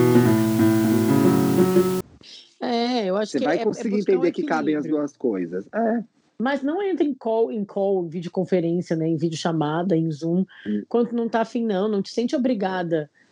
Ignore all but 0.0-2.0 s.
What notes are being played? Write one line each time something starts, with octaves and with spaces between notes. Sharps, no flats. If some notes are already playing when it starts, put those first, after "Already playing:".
Already playing: B2 E3
B2
A2
A2
A2
B2
C#3
F#3
F#3
F#3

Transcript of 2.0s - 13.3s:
É, eu acho Você que vai é, conseguir é entender que cabem as duas coisas. É. Mas não entra em call, em call, em videoconferência, né, em videochamada, em Zoom, hum. quando não tá afim, não, não te sente obrigada.